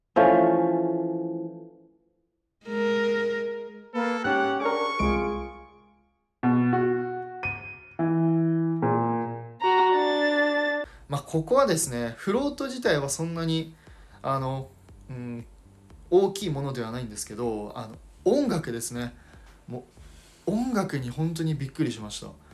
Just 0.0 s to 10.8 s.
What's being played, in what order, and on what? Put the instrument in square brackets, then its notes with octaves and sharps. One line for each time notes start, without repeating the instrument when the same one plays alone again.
[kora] E3 F3 A3 C#4
[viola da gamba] G#3 A#4
[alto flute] A#3 [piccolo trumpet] A4 [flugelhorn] B4
[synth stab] G#2 F#6 [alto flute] C#4 [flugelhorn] G4 [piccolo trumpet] F#5
[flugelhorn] D4 [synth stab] G#4 A#4 [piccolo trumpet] C#6
[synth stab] C2 G#3 D7 [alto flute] F4 [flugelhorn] G#4
[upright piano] B2
F#4
D#7
E3
A#2
[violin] F#4 A#5
D4 A6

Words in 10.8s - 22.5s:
まあここはですねフロート自体はそんなにあの、うん、大きいものではないんですけどあの音楽ですね。もう音楽に本当にびっくりしました。